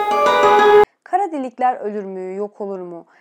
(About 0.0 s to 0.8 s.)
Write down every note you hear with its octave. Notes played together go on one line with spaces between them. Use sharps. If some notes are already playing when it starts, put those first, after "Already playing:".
Already playing: G#4
D5
B4 A#5
G#4
G#4